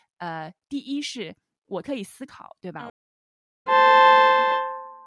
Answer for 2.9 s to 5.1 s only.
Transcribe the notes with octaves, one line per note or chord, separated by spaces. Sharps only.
C5 A5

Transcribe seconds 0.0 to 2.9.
呃，第一是。我可以思考，对吧？